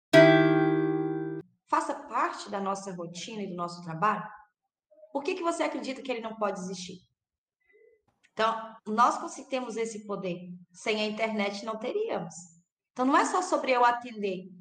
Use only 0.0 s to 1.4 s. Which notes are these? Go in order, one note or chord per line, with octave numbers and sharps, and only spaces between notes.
D#3 E4 G4